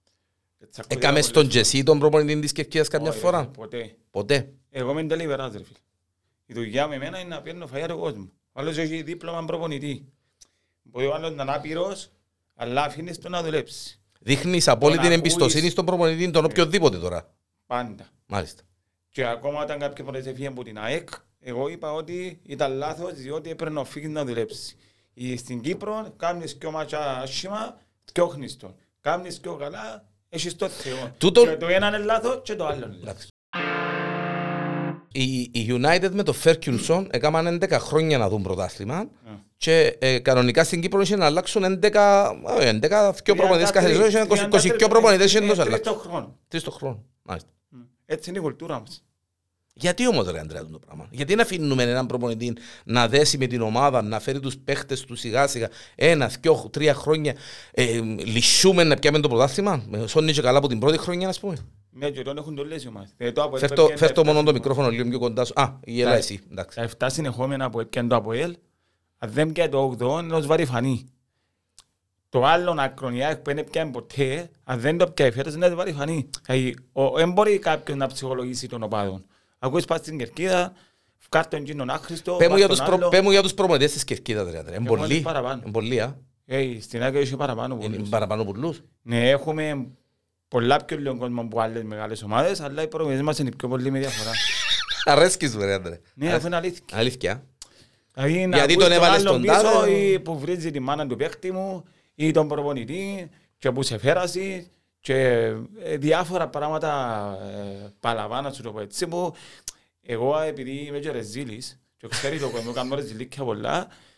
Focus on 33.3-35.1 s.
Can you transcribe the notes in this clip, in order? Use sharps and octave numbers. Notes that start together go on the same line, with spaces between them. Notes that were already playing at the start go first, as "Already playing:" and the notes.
D3 F3